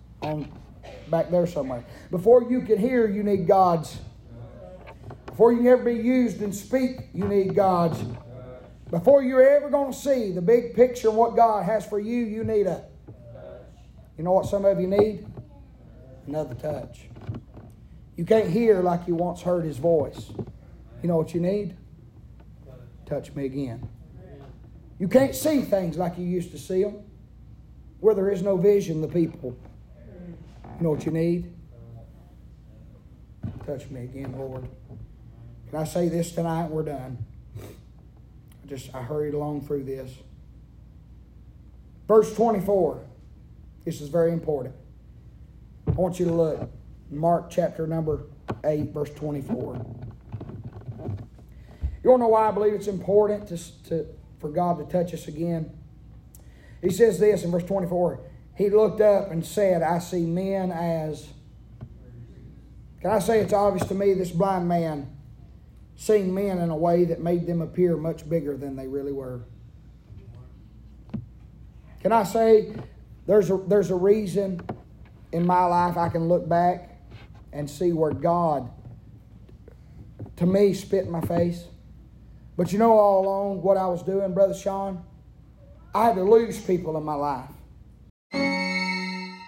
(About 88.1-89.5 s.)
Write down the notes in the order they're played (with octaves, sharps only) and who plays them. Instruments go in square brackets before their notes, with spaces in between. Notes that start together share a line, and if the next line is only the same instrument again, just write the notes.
[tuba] F#3 [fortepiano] C#4 [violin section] A#5 E6 C7 [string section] C#7